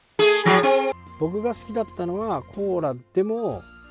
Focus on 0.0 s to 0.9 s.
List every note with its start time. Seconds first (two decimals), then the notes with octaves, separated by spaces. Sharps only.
0.19 A3 G#4
0.45 A2 F3 F#3
0.63 C4